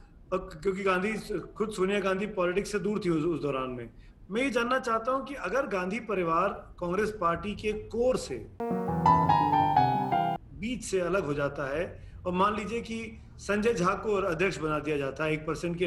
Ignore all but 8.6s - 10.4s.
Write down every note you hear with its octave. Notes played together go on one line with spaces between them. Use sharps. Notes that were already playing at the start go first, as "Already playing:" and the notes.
Already playing: A#3
F#3
E2
F#2 A5 B5
G1
G#5 A#5
D3
G5 A5
G1
C3 F#5 G#5
G3
E3 F5 G5